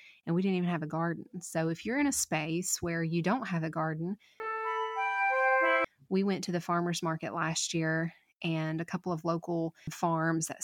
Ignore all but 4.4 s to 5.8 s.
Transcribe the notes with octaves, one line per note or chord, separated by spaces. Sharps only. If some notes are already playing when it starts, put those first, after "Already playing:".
Already playing: A4
B5
G5
C5
E4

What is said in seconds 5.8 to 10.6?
we went to the farmers market last year and a couple of local farms that